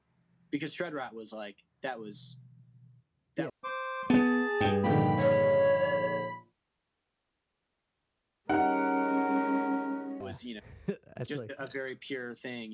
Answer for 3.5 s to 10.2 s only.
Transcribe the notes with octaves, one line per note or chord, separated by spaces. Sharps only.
C5 D6
B3 G#4 A5
G2 G5
A#1 D3 D#3 G5 B5
C#5
G#3 C#4 D#4 G4 A#4 F#5